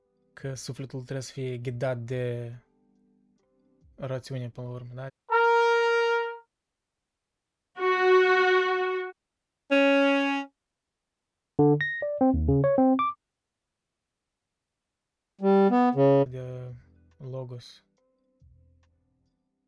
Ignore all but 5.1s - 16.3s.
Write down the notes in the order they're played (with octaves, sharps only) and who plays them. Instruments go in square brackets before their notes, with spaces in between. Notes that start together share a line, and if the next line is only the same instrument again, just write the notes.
[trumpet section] A#4
[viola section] F#4
[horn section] C#4
[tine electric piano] D3
A#6
D5
C4
D#2
C#3
C#5
C4
D6
[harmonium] G3
B3
C#3